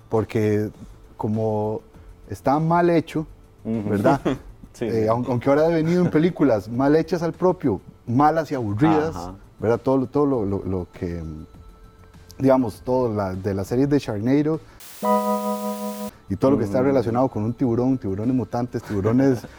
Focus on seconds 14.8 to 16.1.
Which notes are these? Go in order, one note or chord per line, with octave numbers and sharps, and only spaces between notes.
G#3 B4 D#5 F#5 B5 D#6